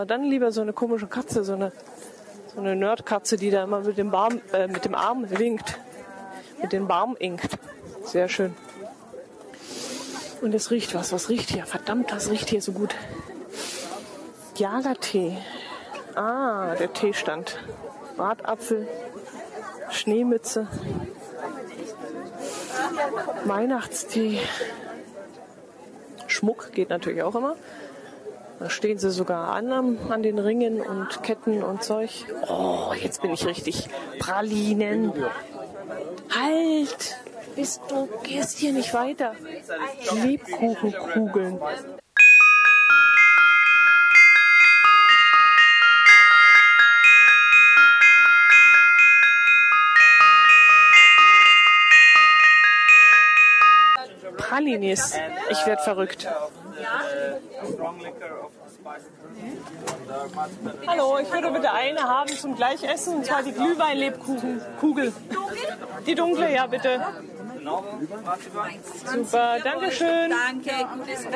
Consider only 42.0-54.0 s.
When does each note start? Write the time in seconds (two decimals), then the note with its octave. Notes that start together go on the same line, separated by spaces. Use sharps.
42.17 G#6 D#7
42.40 D#6
42.65 G#6 D#7
42.90 F6
43.14 C7 D#7
43.38 F6
43.63 C7 D#7
43.87 G#6
44.11 C7 D#7
44.36 G#6
44.60 C7 D#7
44.84 D#6
45.09 A#6 F7
45.33 D#6
45.58 A#6 F7
45.82 F6
46.06 G#6 C7
46.31 F6
46.55 G#6 C7
46.79 G#6
47.04 D#7
47.28 G#6
47.52 D#7
47.77 F6
48.01 G#6 C7 D#7
48.26 F6
48.50 G#6 C7 D#7
48.74 G#6
48.99 D#7
49.23 G#6
49.47 D#7
49.72 D#6
49.96 A#6 D#7
50.20 D#6
50.45 A#6 D#7
50.69 D#6
50.93 C7 F7
51.18 D#6
51.42 C7 F7
51.67 D#6
51.91 A#6 D#7
52.16 D#6
52.40 A#6 D#7
52.64 G#6
52.89 D#7
53.13 G#6
53.37 D#7
53.61 D#6